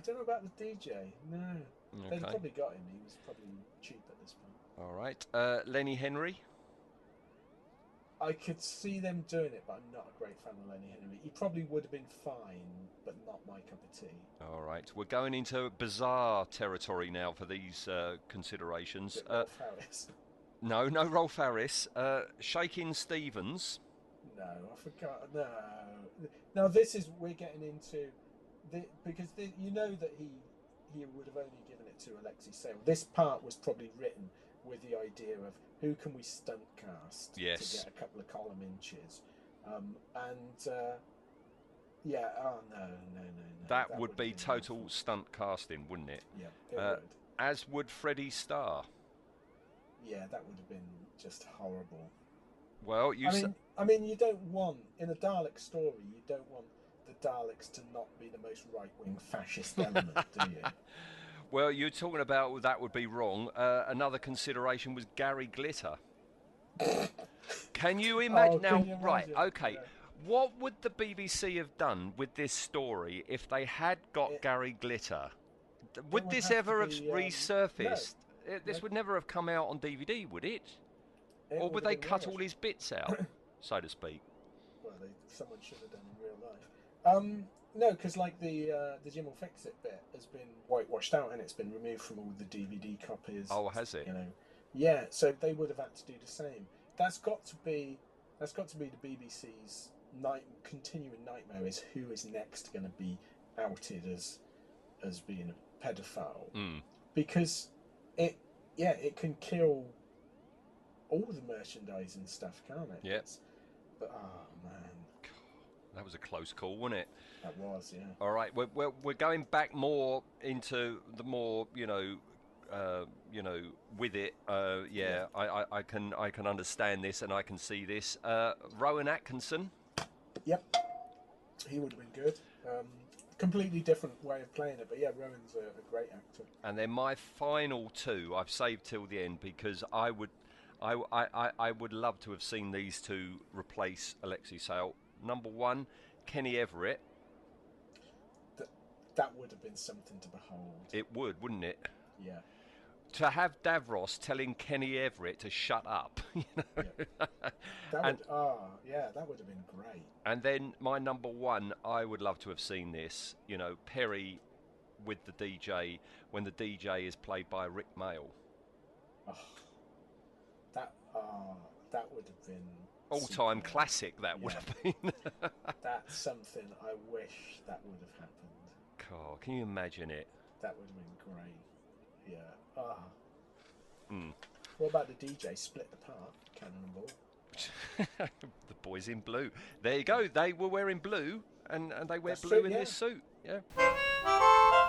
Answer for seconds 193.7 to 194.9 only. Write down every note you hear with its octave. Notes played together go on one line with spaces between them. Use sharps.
E3 C#4 C5
C#5
E4 G4
A4 C5 C#6
C5 E5 F5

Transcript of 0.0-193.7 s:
don't know about the DJ. No, they've probably got him. He was probably cheap at this point. All right. Uh, Lenny Henry. I could see them doing it, but I'm not a great fan of Lenny Henry. He probably would have been fine, but not my cup of tea. All right, we're going into bizarre territory now for these uh, considerations. Uh, Harris. no, no Rolf Harris. Uh, Shakin' Stevens. No, I forgot. No, now this is we're getting into the because the, you know that he he would have only given it to Alexei Sayle. This part was probably written with the idea of who can we stunt cast Yes. to get a couple of column inches, um, and uh, yeah, oh no, no, no, no. That, would be total awful. stunt casting, wouldn't it? Yeah, it Uh, would. As would Freddie Starr. Yeah, that would have been just horrible. Well, you. I s- mean, I mean, you don't want in a Dalek story, you don't want the Daleks to not be the most right-wing fascist element, do you? Well, you're talking about that would be wrong. Uh, another consideration was Gary Glitter. can you imagine? Oh, now, you right, okay. Yeah. What would the BBC have done with this story if they had got It- Gary Glitter? Would would this have ever have be, um, resurfaced? This No. would never have come out on DVD, would it? It or would they cut all his bits out, so to speak? Well, they, someone should have done in real life. Um, no, because like the uh, the Jim will fix it bit has been whitewashed out and it's been removed from all the DVD copies. Oh, has it? You know, yeah. So they would have had to do the same. That's got to be that's got to be the BBC's night continuing nightmare is who is next going to be outed as as being a pedophile Mm. because it yeah it can kill all the merchandise and stuff, can't it? Yes. But oh man, That was a close call, wasn't it? that was yeah. All right, we're, we're, we're going back more into the more you know, uh, you know, with it. Uh, yeah, I, I, I can I can understand this and I can see this. Uh, Rowan Atkinson. Yep, he would have been good. Um, completely different way of playing it, but yeah, Rowan's a, a great actor. And then my final two, I've saved till the end because I would, I, I, I- would love to have seen these two replace Alexei Sayle. Number one, Kenny Everett. That that would have been something to behold. It would, wouldn't it? Yeah, To have Davros telling Kenny Everett to shut up, you know. that And- would ah yeah, that would have been great. And then my number one, I would love to have seen this. You know, Peri with the DJ when the DJ is played by Rik Mayall. That ah that would have been All-time superb. classic that would have been. That's something I wish that would have happened. God, can you imagine it? That would have been great. Yeah. Ah. Hmm. What about the DJ? Split the part, Cannonball. the boys in blue. There you go. They were wearing blue, and, and they wear That's blue true, in yeah. this suit. Yeah.